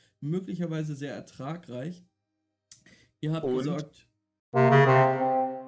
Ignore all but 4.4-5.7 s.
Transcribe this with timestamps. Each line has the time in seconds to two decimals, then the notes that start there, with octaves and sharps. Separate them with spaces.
4.54 C3 A#3
4.70 C#3
4.86 C3 C4
5.19 C4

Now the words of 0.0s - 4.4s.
möglicherweise sehr ertragreich. Ihr habt Und? gesagt,